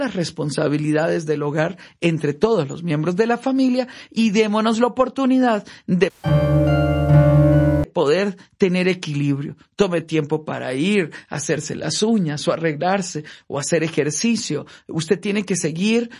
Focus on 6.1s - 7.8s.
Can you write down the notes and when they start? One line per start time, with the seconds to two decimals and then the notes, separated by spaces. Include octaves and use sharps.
6.24 D#2 D3 G5
6.67 F5
7.09 D#2 D3
7.52 B4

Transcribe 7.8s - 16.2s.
poder tener equilibrio. Tome tiempo para ir, hacerse las uñas o arreglarse o hacer ejercicio. Usted tiene que seguir